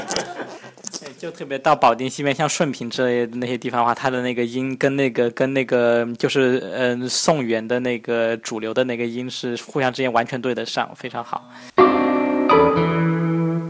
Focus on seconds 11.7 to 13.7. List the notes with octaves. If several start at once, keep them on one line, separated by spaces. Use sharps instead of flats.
C4 D4 D#4 F#4 F5 D6
E2 C#4 A4 D5 B5 D#6
E3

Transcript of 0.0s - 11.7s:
就特别到保定西边，像顺平之类的那些地方的话，它的那个音跟那个跟那个就是嗯宋元的那个主流的那个音是互相之间完全对得上，非常好。